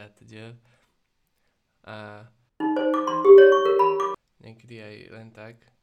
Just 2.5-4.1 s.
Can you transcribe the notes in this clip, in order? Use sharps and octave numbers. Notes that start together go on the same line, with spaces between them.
D#4
C5
D6
C6
G4
C#5
C#6
A#4
B5
D6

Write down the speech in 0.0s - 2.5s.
a teda a